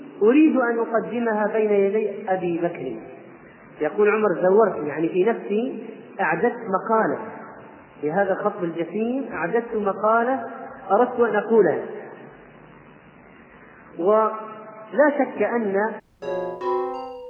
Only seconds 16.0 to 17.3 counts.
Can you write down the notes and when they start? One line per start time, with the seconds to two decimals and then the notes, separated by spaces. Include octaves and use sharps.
16.22 B2 F3 G#4 C#5
16.61 C4 F#4 B4 B5
16.94 A#5